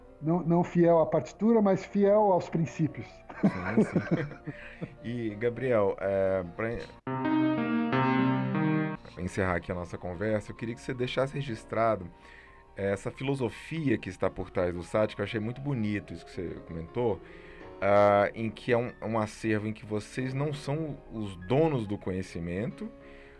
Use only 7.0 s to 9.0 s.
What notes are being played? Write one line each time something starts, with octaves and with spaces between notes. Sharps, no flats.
C3
D#4
A#3
C3
G3
D#3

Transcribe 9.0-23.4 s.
encerrar aqui a nossa conversa, eu queria que você deixasse registrado é, essa filosofia que está por trás do site, que eu achei muito bonito isso que você comentou, uh, em que é um, um acervo em que vocês não são os donos do conhecimento,